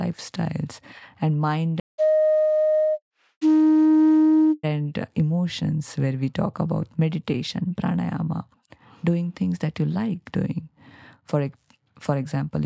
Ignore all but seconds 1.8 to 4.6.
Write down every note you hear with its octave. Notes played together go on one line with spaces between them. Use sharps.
D#5
D#4